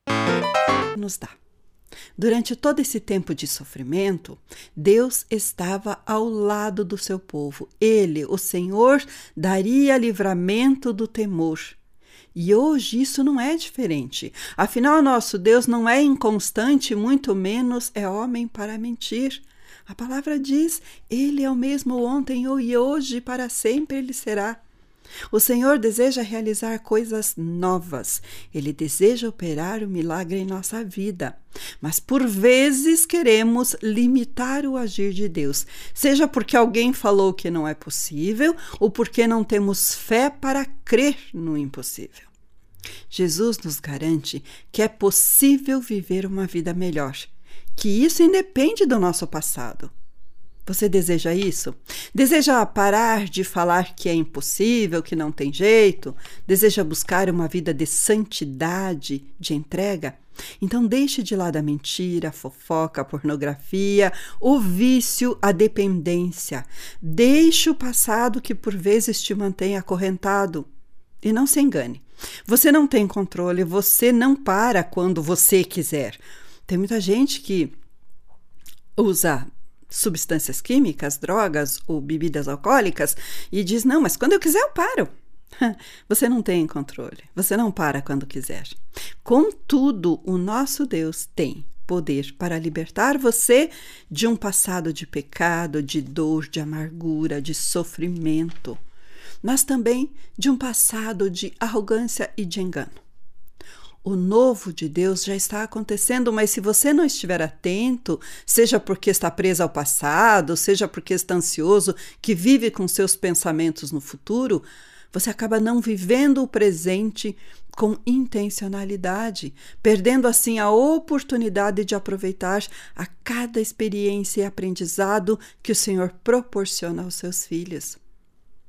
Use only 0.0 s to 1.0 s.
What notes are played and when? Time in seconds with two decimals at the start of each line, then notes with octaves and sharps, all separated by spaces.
0.07 A2 C#4
0.27 F3 B3 A4 A#4
0.42 D5 B5
0.54 C5 D#5 F#5 G5 E6
0.67 G1 D3 C4 G4 C#6 C7
0.82 A4